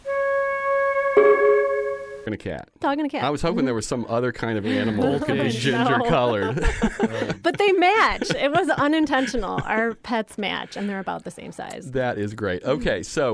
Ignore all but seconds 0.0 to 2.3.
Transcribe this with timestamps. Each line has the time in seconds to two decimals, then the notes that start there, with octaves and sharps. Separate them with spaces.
0.05 C#5
1.17 G#4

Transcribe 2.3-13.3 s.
and a cat. Dog and a cat. I was hoping there was some other kind of animal that ginger colored. but they match. It was unintentional. Our pets match, and they're about the same size. that is great. Okay, so